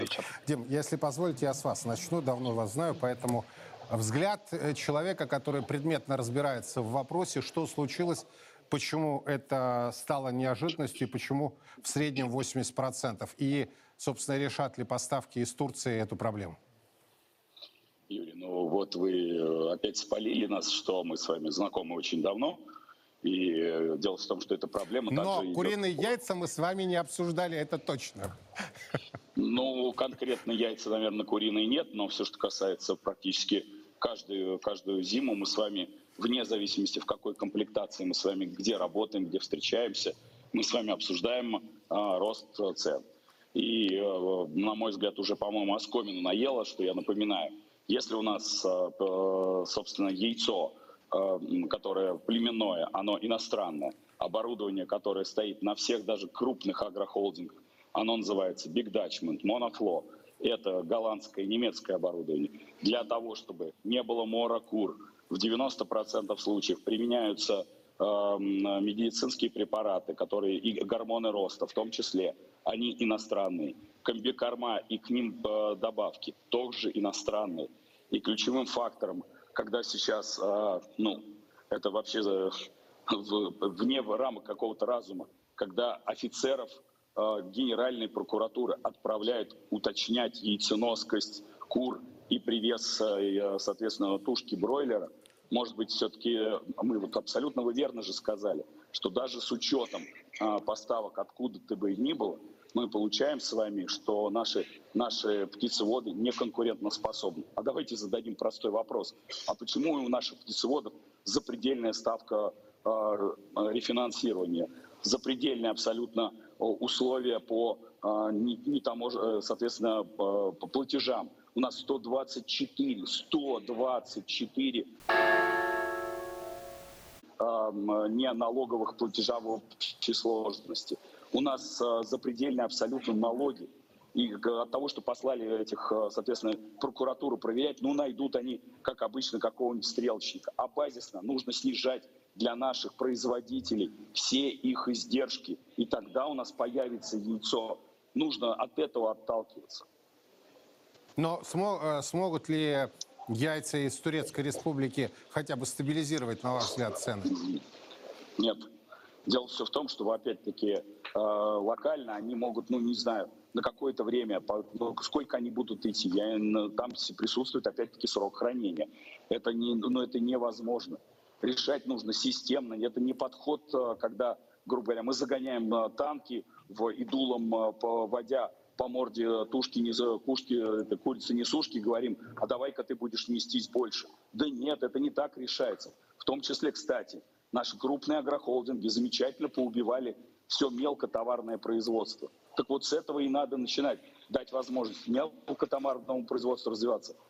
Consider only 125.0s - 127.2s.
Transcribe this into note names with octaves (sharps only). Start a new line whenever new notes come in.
F4 F#4 A4 C#5 E5 F5